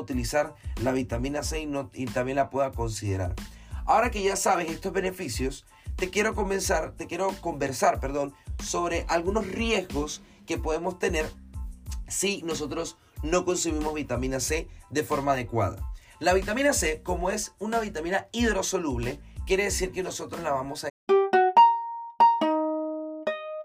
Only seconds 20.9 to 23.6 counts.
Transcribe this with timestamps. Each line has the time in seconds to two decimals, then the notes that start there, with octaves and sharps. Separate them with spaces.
21.09 G4
21.33 F#4
21.57 A#5
22.20 A#5
22.41 D#4
23.27 D#5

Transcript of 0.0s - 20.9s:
utilizar la vitamina C y, y también la pueda considerar. Ahora que ya sabes estos beneficios, te quiero comenzar, te quiero conversar, perdón, sobre algunos riesgos que podemos tener si nosotros no consumimos vitamina C de forma adecuada. La vitamina C, como es una vitamina hidrosoluble, quiere decir que nosotros la vamos a